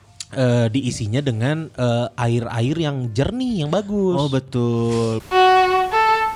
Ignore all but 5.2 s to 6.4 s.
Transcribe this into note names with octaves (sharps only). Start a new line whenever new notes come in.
F#4
A4